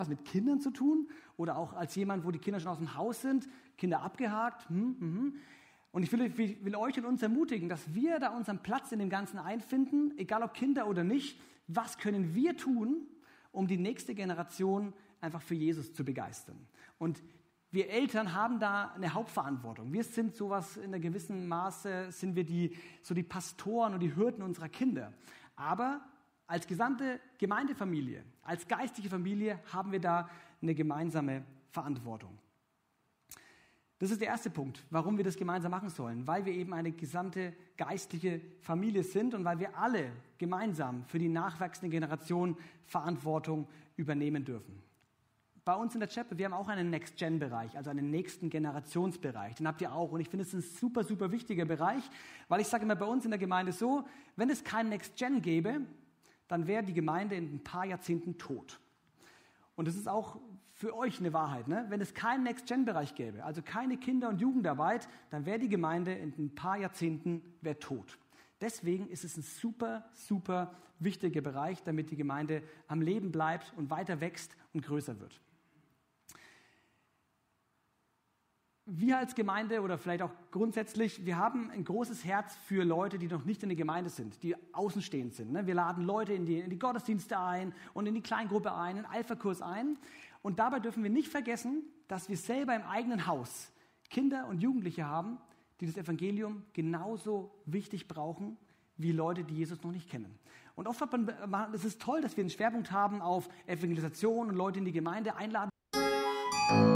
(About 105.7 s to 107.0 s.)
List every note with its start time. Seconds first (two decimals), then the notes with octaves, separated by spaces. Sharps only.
105.94 C#4 G#4
106.25 B5
106.52 G#5 D6
106.69 A1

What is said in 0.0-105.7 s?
was mit Kindern zu tun. Oder auch als jemand, wo die Kinder schon aus dem Haus sind, Kinder abgehakt. Hm, hm, hm. Und ich will, will euch und uns ermutigen, dass wir da unseren Platz in dem Ganzen einfinden, egal ob Kinder oder nicht. Was können wir tun, um die nächste Generation einfach für Jesus zu begeistern? Und wir Eltern haben da eine Hauptverantwortung. Wir sind sowas in einer gewissen Maße, sind wir die, so die Pastoren und die Hürden unserer Kinder. Aber als gesamte Gemeindefamilie, als geistige Familie haben wir da eine gemeinsame Verantwortung. Das ist der erste Punkt, warum wir das gemeinsam machen sollen, weil wir eben eine gesamte geistliche Familie sind und weil wir alle gemeinsam für die nachwachsende Generation Verantwortung übernehmen dürfen bei uns in der Chapel, wir haben auch einen Next-Gen-Bereich, also einen nächsten Generationsbereich. Den habt ihr auch. Und ich finde, es ist ein super, super wichtiger Bereich, weil ich sage immer bei uns in der Gemeinde so, wenn es kein Next-Gen gäbe, dann wäre die Gemeinde in ein paar Jahrzehnten tot. Und das ist auch für euch eine Wahrheit. Ne? Wenn es keinen Next-Gen-Bereich gäbe, also keine Kinder- und Jugendarbeit, dann wäre die Gemeinde in ein paar Jahrzehnten tot. Deswegen ist es ein super, super wichtiger Bereich, damit die Gemeinde am Leben bleibt und weiter wächst und größer wird. Wir als Gemeinde oder vielleicht auch grundsätzlich, wir haben ein großes Herz für Leute, die noch nicht in der Gemeinde sind, die außenstehend sind. Ne? Wir laden Leute in die, in die Gottesdienste ein und in die Kleingruppe ein, in Alpha-Kurs ein. Und dabei dürfen wir nicht vergessen, dass wir selber im eigenen Haus Kinder und Jugendliche haben, die das Evangelium genauso wichtig brauchen wie Leute, die Jesus noch nicht kennen. Und oft hat man, es ist toll, dass wir einen Schwerpunkt haben auf Evangelisation und Leute in die Gemeinde einladen.